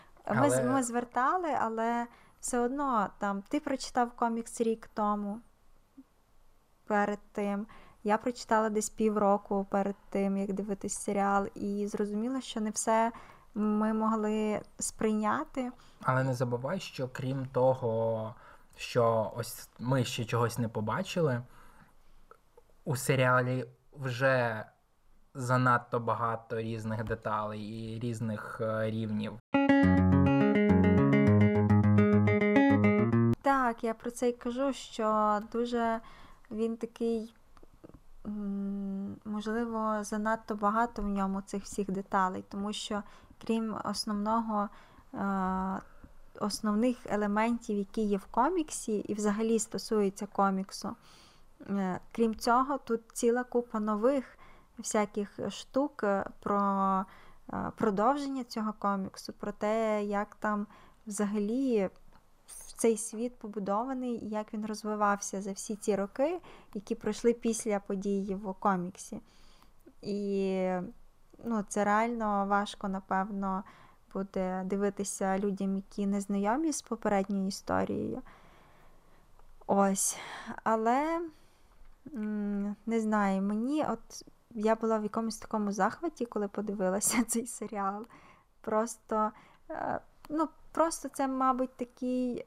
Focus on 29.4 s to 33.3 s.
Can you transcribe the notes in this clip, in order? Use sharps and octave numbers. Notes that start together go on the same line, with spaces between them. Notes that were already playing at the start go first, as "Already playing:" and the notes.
C#4
C#4
F#2
F#2
C#3
C#4
G#3
G#3
F#2
G#3
C#3
G#3
G#2
G#3
G#2
G#2
G#2
G#3
G#2
G#3
G#3
C#4
G#2
G#3
A#2
A#2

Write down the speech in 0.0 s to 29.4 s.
Ми але... ми звертали, але все одно там ти прочитав комікс рік тому перед тим. Я прочитала десь півроку перед тим, як дивитись серіал, і зрозуміла, що не все ми могли сприйняти. Але не забувай, що крім того, що ось ми ще чогось не побачили, у серіалі вже занадто багато різних деталей і різних е, рівнів.